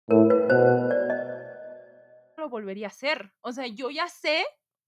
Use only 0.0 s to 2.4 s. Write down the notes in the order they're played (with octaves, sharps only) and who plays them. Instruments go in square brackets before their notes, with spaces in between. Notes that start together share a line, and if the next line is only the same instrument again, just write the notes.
[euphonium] A2 [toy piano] A#4
[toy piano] B4
[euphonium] B2 [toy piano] C5
[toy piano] D5
D#5